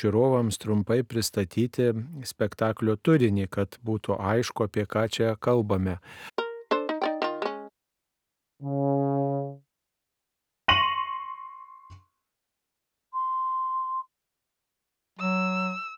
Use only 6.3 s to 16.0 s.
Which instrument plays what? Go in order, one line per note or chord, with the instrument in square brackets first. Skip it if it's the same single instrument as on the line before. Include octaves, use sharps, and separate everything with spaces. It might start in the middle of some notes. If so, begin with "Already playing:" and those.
[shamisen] A#4
D4 A4 C5
D#4
D#4 D5 G5
D#3 F4
G#3 C#4
[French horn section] C#3
[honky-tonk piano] C6 C#6 A#6 D#7 F7 F#7
[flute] C6
[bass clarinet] F#3 [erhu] E6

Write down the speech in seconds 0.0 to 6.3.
žiūrovams trumpai pristatyti spektaklio turinį, kad būtų aišku, apie ką čia kalbame.